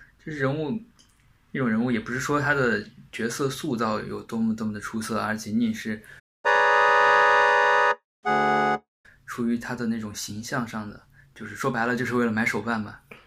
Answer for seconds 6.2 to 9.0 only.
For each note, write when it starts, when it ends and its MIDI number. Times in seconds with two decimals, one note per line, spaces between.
6.45 7.91 68
6.45 7.91 71
6.45 7.91 73
6.45 7.91 74
6.45 7.91 82
6.45 7.91 87
8.26 8.75 38
8.26 8.75 68
8.26 8.75 78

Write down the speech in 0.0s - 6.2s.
就是人物那种人物，也不是说他的角色塑造有多么多么的出色，而仅仅是